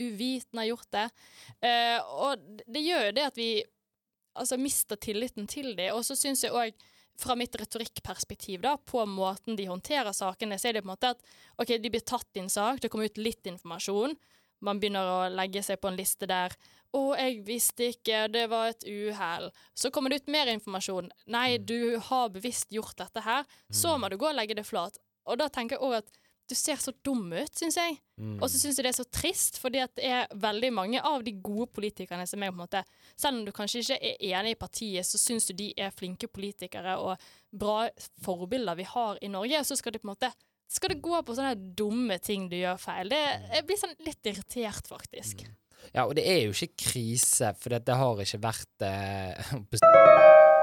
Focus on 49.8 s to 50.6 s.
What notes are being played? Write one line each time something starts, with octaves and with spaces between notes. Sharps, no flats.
E5
C#5
D#5
G5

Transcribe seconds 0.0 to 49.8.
uvitende har gjort det. Eh, og det gjør jo det at vi altså mister tilliten til dem. Og så syns jeg òg fra mitt retorikkperspektiv da, på måten de håndterer sakene, så er det på en måte at OK, de blir tatt i en sak, det kommer ut litt informasjon. Man begynner å legge seg på en liste der 'Å, jeg visste ikke, det var et uhell'. Så kommer det ut mer informasjon. 'Nei, du har bevisst gjort dette her'. Så må du gå og legge det flat. Og da tenker jeg òg at du ser så dum ut, syns jeg. Mm. Og så syns jeg det er så trist, fordi at det er veldig mange av de gode politikerne som er på en måte Selv om du kanskje ikke er enig i partiet, så syns du de er flinke politikere og bra forbilder vi har i Norge. Og så skal de på en måte skal det gå på sånne dumme ting du gjør feil. Det, jeg blir sånn litt irritert, faktisk. Ja, og det er jo ikke krise, for det, det har ikke vært eh, på